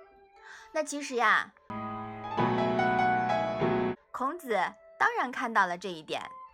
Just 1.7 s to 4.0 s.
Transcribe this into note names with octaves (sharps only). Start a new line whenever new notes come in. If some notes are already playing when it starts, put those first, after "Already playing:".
Already playing: A2 G#3 B5 D#6
G#5
A5
C#2 B2 F#3 A3 G#5 B5
E5 G#5
F#5
F#5
E5 G#5
C#2 B2 F#3 A3